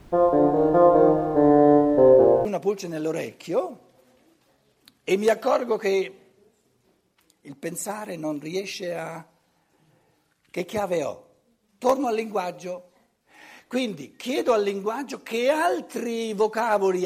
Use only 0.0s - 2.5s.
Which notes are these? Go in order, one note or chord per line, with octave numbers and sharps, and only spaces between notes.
F3
D3
D#3
F3
D#3
D3
C3
A#2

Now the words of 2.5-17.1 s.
una pulce nell'orecchio e mi accorgo che il pensare non riesce a... che chiave ho? Torno al linguaggio. Quindi chiedo al linguaggio che altri vocaboli